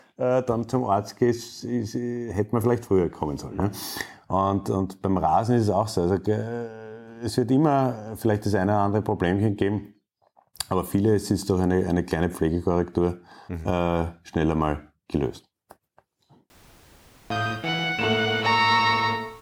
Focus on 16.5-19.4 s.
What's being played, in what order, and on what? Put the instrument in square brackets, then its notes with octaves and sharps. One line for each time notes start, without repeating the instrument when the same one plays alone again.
[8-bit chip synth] A2 D#6 G6 [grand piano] F5
[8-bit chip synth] E3 [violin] F#5 F#6
[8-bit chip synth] A2 A#3 [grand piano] A3 E7
[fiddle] A#5 [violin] C#6 E6